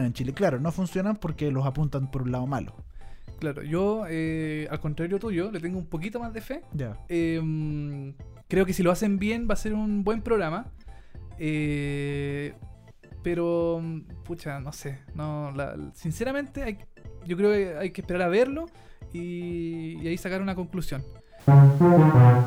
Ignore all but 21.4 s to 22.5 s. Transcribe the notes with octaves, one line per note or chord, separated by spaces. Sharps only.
C#3
F3
D#3
B2